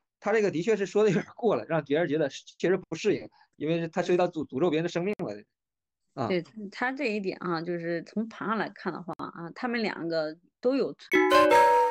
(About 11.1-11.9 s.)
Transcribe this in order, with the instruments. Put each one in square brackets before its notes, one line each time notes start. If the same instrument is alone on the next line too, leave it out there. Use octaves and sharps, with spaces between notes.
[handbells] D#4 F#4 C#7
[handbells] C#5 D5 [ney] C6
[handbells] B4 G#6 [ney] A#5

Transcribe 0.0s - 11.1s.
他这个的确是说的有点过了，让别人觉得确实不适应，因为他涉及到诅诅咒别人的生命了。啊，对他这一点啊，就是从盘上来看的话啊，他们两个都有